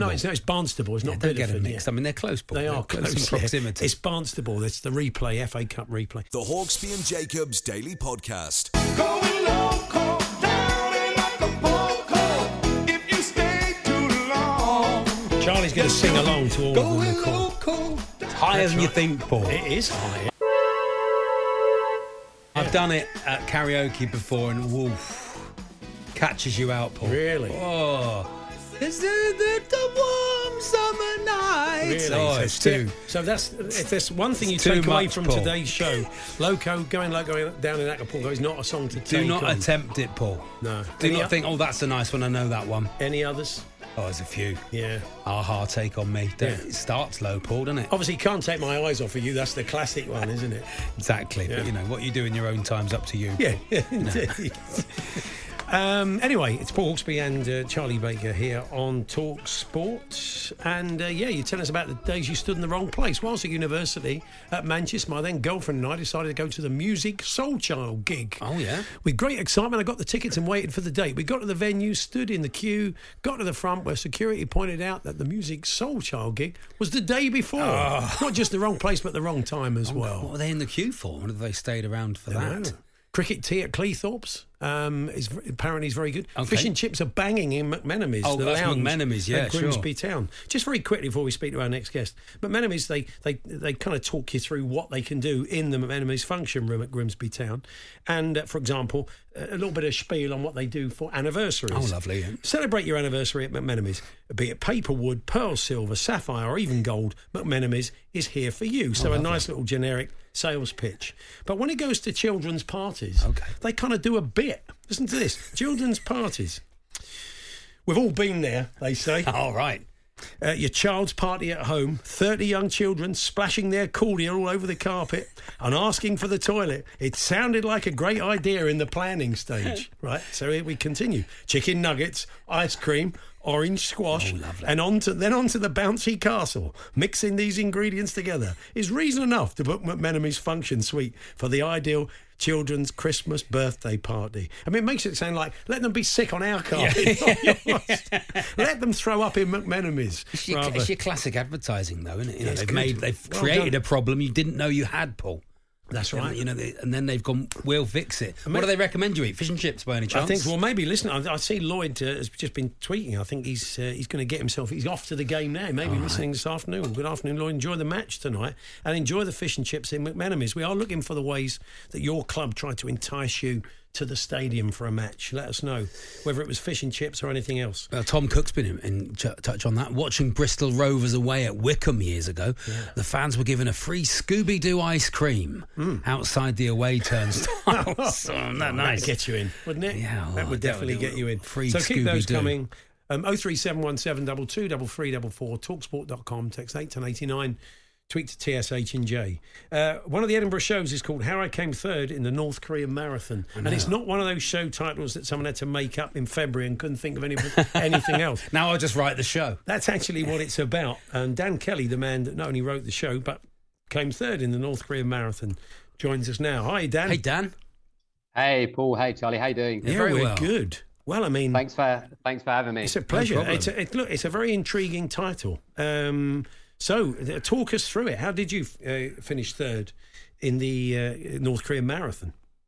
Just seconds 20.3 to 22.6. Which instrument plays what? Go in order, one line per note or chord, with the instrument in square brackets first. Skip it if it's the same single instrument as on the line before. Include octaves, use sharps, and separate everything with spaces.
[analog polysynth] A4 C5 C#5 B5 E6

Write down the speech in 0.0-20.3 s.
No, no, it's, no, it's Barnstaple. It's Yeah, not don't get Bideford. them mixed. yeah. I mean, they're close. Paul. They They're close close in proximity. It's Barnstaple. It's the replay, FA Cup replay. The Hawksbee and Jacobs Daily Podcast. Going local, down in Acapulco. If you stay too long, Charlie's going to sing along to all of them. Going of course. local. It's higher than you think, Paul. It is high.